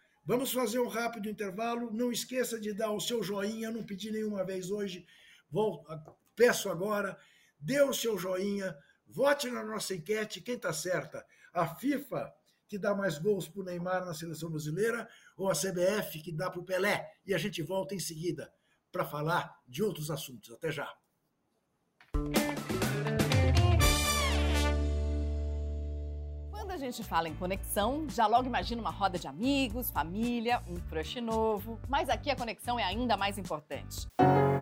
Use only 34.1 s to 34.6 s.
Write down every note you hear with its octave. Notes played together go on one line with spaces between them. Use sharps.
F#1 F#2 C#3 F#3 F#4
G#4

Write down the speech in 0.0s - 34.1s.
Vamos fazer um rápido intervalo. Não esqueça de dar o seu joinha, não pedi nenhuma vez hoje. Vou, peço agora dê o seu joinha, vote na nossa enquete, quem está certa? A FIFA, que dá mais gols para o Neymar na seleção brasileira, ou a CBF, que dá para o Pelé? E a gente volta em seguida para falar de outros assuntos. Até já. Quando a gente fala em conexão, já logo imagina uma roda de amigos, família, um crush novo. Mas aqui a conexão é ainda mais importante.